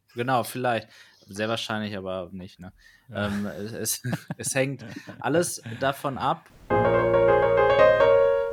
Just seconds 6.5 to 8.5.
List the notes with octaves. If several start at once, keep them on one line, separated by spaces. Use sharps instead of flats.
A#1 A#2 G#4 C5
A#4 C#5
C5
A#4 C#5
A#4 C#5
G#4 C5
A#4 C#5
G#4 C5
C#5
C5 D#5
A#4 C#5